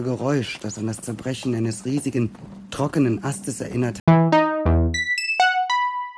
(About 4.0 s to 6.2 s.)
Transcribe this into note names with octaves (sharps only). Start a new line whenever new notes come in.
E3
D#4
E2
B6
E7
F#5
B5